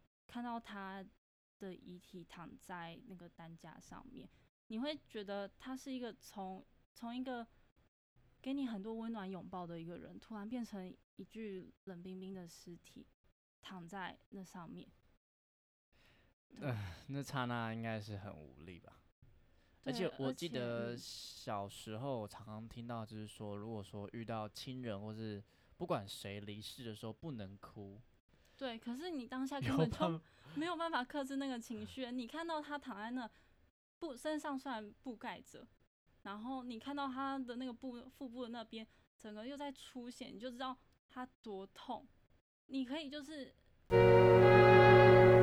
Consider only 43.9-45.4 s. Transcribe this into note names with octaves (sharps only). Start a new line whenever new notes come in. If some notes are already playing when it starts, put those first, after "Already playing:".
Already playing: A#2 F#3 A#4
G#4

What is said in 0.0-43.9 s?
看到他的遗体躺在那个担架上面，你会觉得他是一个从从一个给你很多温暖拥抱的一个人，突然变成一具冷冰冰的尸体躺在那上面。呃，那刹那应该是很无力吧？而且我记得小时候常常听到，就是说，如果说遇到亲人或是不管谁离世的时候，不能哭，对，可是你当下根本就没有办法克制那个情绪。你看到他躺在那，布身上虽然布盖着，然后你看到他的那个部腹部的那边，整个又在出血，你就知道他多痛。你可以就是